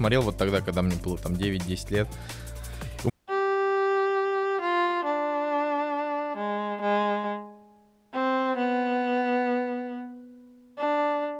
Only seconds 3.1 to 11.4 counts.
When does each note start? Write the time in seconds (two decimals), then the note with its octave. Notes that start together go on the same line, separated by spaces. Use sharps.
3.29 G4
4.61 F4
5.05 D4
6.37 G#3
6.82 G#3
8.14 C4
8.58 B3
10.78 D4